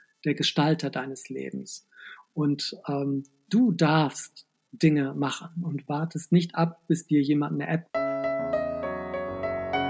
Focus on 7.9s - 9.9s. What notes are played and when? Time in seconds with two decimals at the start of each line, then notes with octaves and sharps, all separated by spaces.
7.94 C#3 E5
8.24 E5
8.39 E2
8.53 D#5
8.83 F#3 C#5
9.14 C#5
9.28 F#1
9.43 E5
9.73 C#3 F#5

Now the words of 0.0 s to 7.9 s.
der Gestalter deines Lebens. Und ähm, du darfst Dinge machen und wartest nicht ab, bis dir jemand eine App